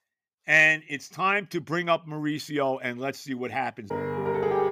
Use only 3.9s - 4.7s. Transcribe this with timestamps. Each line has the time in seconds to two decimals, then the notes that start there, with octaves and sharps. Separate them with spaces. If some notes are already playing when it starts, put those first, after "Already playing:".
Already playing: G1 G#4 A#4
4.17 G3
4.26 A#4
4.34 A4
4.43 G#4
4.51 G4